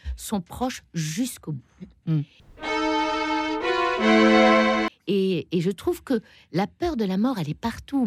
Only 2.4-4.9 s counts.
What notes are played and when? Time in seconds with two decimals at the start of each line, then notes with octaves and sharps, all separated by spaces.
2.62 D#4 A4
3.62 F4 F#4 B4
4.01 A3 E4 C5 F#5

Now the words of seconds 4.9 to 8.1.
Et, je trouve que la peur de la mort, elle est partout.